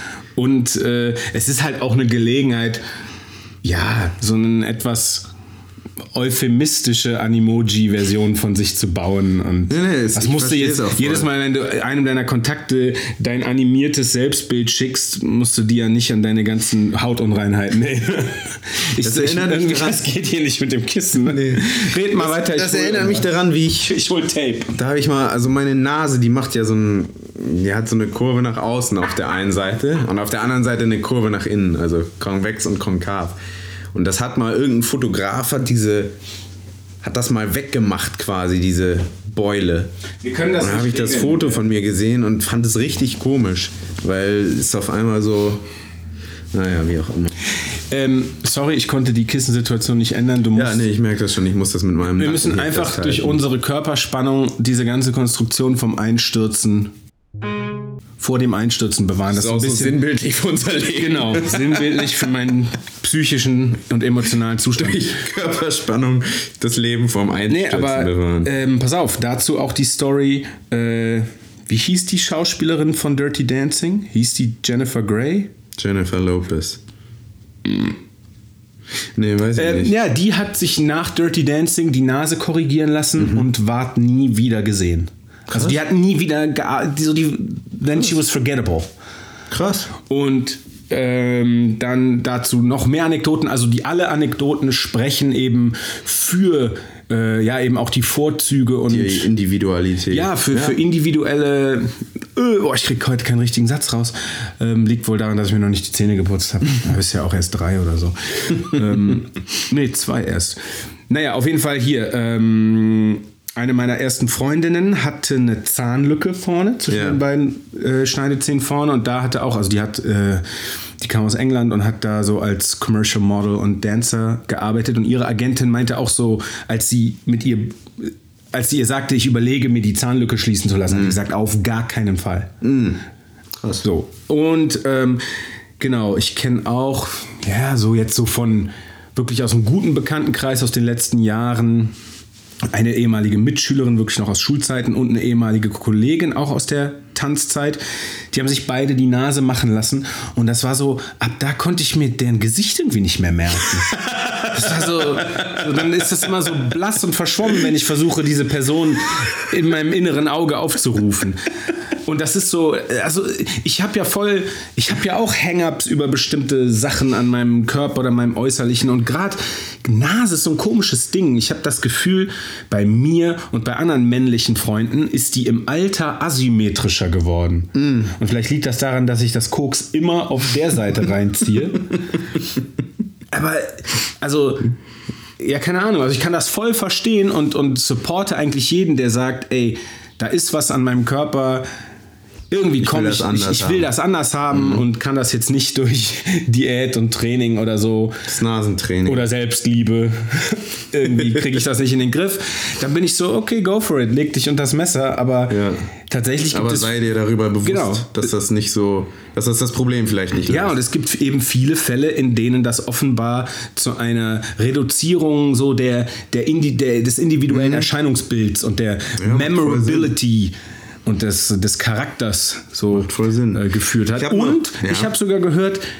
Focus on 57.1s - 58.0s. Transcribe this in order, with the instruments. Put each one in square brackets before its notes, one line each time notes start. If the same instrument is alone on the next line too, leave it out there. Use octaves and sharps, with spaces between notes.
[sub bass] G#2
[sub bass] A2 [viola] G#3
[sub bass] B2
C3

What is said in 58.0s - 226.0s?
vor dem Einstürzen bewahren. das ist auch so sinnbildlich für unser Leben. Genau, sinnbildlich für meinen psychischen und emotionalen Zustand. durch Körperspannung das Leben vom Nee, Einstürzen aber bewahren. ähm, pass auf, dazu auch die Story. Äh, wie hieß die Schauspielerin von Dirty Dancing? Hieß die Jennifer Grey? Jennifer Lopez. Nee, weiß ich Äh, nicht. ja, die hat sich nach Dirty Dancing die Nase korrigieren lassen und ward nie wieder gesehen. Also die hat nie wieder, die, so die, then she was forgettable. Krass. Und ähm, dann dazu noch mehr Anekdoten. Also die alle Anekdoten sprechen eben für äh, ja eben auch die Vorzüge und Die Individualität. ja für, für individuelle. Äh, oh, ich krieg heute keinen richtigen Satz raus. Ähm, liegt wohl daran, dass ich mir noch nicht die Zähne geputzt habe. Du bist ja auch erst drei oder so. ähm, nee, zwei erst. Naja, auf jeden Fall hier. Ähm, eine meiner ersten Freundinnen hatte eine Zahnlücke vorne zwischen Ja. den beiden äh, Schneidezähnen vorne und da hatte auch, also die hat, äh, die kam aus England und hat da so als Commercial Model und Dancer gearbeitet und ihre Agentin meinte auch so, als sie mit ihr, als sie ihr sagte, ich überlege mir die Zahnlücke schließen zu lassen, hat sie gesagt, auf gar keinen Fall. Krass. So. Und ähm, genau, ich kenne auch, ja, so jetzt so von wirklich aus einem guten Bekanntenkreis aus den letzten Jahren eine ehemalige Mitschülerin, wirklich noch aus Schulzeiten und eine ehemalige Kollegin, auch aus der Tanzzeit. Die haben sich beide die Nase machen lassen. Und das war so, ab da konnte ich mir deren Gesicht irgendwie nicht mehr merken. Das war so, so, dann ist das immer so blass und verschwommen, wenn ich versuche, diese Person in meinem inneren Auge aufzurufen. Und das ist so, also ich habe ja voll, ich habe ja auch Hang-ups über bestimmte Sachen an meinem Körper oder meinem Äußerlichen. Und gerade Nase ist so ein komisches Ding. Ich habe das Gefühl, bei mir und bei anderen männlichen Freunden ist die im Alter asymmetrischer geworden. Und vielleicht liegt das daran, dass ich das Koks immer auf der Seite reinziehe. Aber, also, ja, keine Ahnung. Also ich kann das voll verstehen und, und supporte eigentlich jeden, der sagt, ey, da ist was an meinem Körper. Irgendwie komme ich, ich, anders ich will haben. das anders haben und kann das jetzt nicht durch Diät und Training oder so Das Nasentraining. oder Selbstliebe. Irgendwie kriege ich das nicht in den Griff. Dann bin ich so, okay, go for it, leg dich unter das Messer. Aber Ja. tatsächlich gibt aber es sei dir darüber bewusst, Genau. dass das nicht so, dass das das Problem vielleicht nicht Ja, löst. und es gibt eben viele Fälle, in denen das offenbar zu einer Reduzierung so der, der, Indi der des individuellen Erscheinungsbilds und der Mhm. Ja, macht voll Memorability und des, des Charakters so Macht voll Sinn. äh, geführt hat. Ich hab mal- und ja. ich habe sogar gehört,